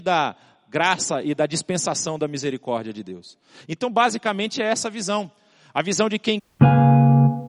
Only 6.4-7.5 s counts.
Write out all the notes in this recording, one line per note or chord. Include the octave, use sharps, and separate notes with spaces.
C#3 A#3 B4 F5 G#5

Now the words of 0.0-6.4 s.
da graça e da dispensação da misericórdia de Deus. Então, basicamente, é essa visão. A visão de quem